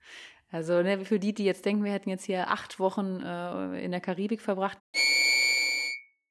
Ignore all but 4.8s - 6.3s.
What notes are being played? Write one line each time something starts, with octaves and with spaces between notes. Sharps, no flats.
C#7 D7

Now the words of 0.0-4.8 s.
Also ne, für die, die jetzt denken, wir hätten jetzt hier acht Wochen äh, in der Karibik verbracht.